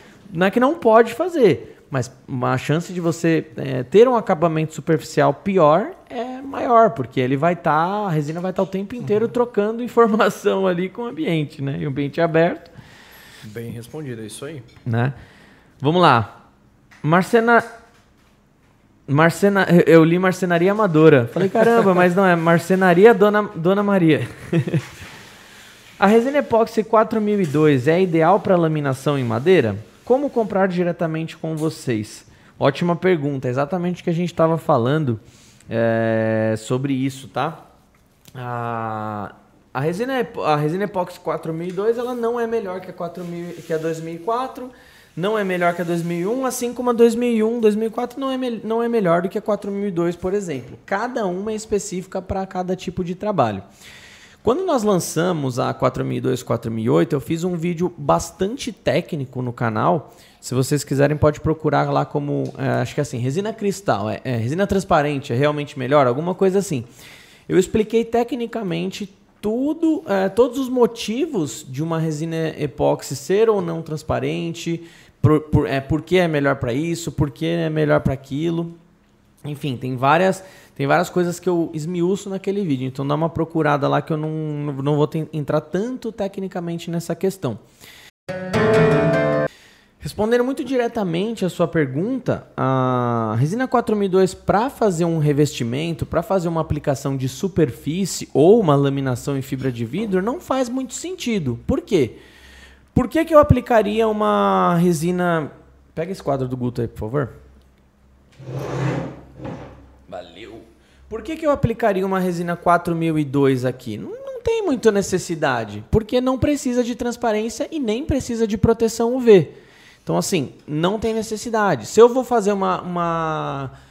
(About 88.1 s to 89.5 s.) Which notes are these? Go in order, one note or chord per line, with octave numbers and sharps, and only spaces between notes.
F#3
E2 A#2 G#3 A3
E2 D#3 A3
D3
C5 D5 G5
D#5